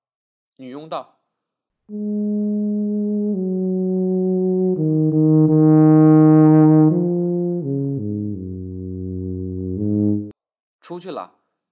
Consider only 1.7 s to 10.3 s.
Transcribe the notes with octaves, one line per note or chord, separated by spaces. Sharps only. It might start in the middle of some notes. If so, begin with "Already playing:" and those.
G#3
F#3
D#3
D#3
D#3
F3
C#3
G#2
F#2
G#2